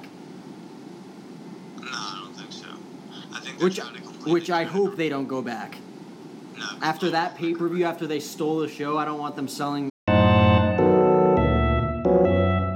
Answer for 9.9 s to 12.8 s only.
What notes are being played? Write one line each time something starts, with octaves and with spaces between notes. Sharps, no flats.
F#2 A2 D#4 C5 F#5 A5
D#3 F#3 B3 A4
D2 A#2 E5
F3 F#3 B3 C#4
F#2 E5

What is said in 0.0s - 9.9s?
No, I don't think so. I think Which, to which I hope they don't go back. No. After that pay per view, after they stole the show, I don't want them selling